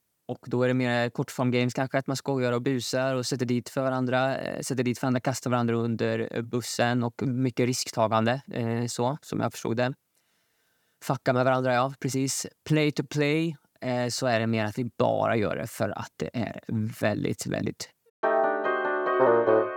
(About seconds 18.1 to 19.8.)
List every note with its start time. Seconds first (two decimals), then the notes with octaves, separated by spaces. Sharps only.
18.23 A3 D#4 G4
18.44 D4
18.64 F#4 C5 D#5
18.85 D4
19.06 F#4 C5 D#5
19.20 C3
19.26 A#2 D4
19.46 A2 F#4 C5 D#5